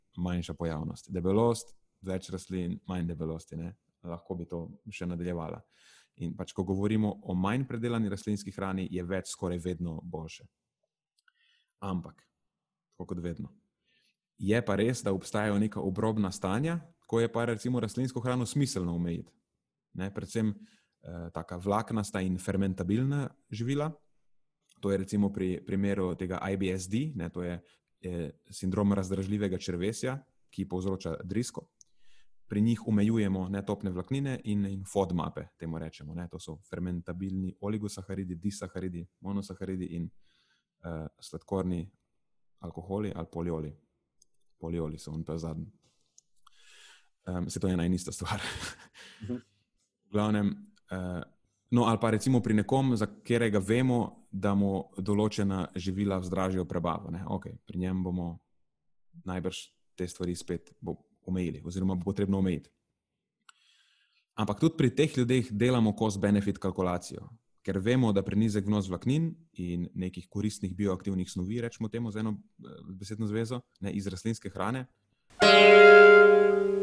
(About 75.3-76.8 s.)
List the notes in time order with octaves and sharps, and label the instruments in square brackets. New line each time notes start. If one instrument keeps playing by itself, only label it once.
[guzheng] G3 [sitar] G#3 [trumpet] F5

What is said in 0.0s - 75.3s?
manjša pojavnost. Debelost, več rastlin, manj debelosti, ne? lahko bi to še nadaljevala. In pač, ko govorimo o manj predelani rastlinski hrani, je več skoraj vedno boljše. Ampak, tako kot vedno. Je pa res, da obstajajo neka obrobna stanja, ko je pa recimo rastlinsko hrano smiselno omejiti. Ne? Predvsem eh, taka vlaknasta in fermentabilna živila. To je recimo pri primeru tega IBSD, ne? to je eh, sindrom razdražljivega črvesja, ki povzroča drisko pri njih omejujemo netopne vlaknine in, in FODMAPE, temu rečemo. Ne? To so fermentabilni oligosaharidi, disaharidi, monosaharidi in uh, sladkorni alkoholi ali polioli. Polioli so, in to je zadnji. Um, se to je ena in ista stvar. Mhm. v glavnem, uh, no, ali pa recimo pri nekom, za katerega vemo, da mu določena živila vzdražijo prebavo. Okay, pri njem bomo najbrž te stvari spet omejili, oziroma bo potrebno omejiti. Ampak tudi pri teh ljudeh delamo cost-benefit kalkulacijo, ker vemo, da prenizek vnos vlaknin in nekih koristnih bioaktivnih snovi, rečemo temu z eno eh, besedno zvezo, ne, iz rastlinske hrane,